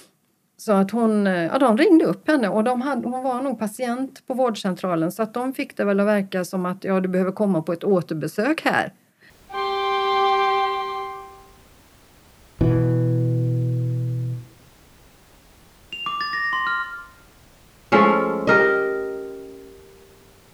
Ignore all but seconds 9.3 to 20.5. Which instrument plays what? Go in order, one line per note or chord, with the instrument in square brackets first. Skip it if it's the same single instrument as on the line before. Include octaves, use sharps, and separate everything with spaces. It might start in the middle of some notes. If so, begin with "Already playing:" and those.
[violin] G4 [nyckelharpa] G5 C6
[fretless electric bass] B2 E3
[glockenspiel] F7
D6
A6
A#6
C6
F6
[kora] F3 G#3 A3 C#4
G4 A#4 D#5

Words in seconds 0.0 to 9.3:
så att hon, eh, ja de ringde upp henne och de hade, hon var nog patient på vårdcentralen så att de fick det väl att verka som att ja du behöver komma på ett återbesök här.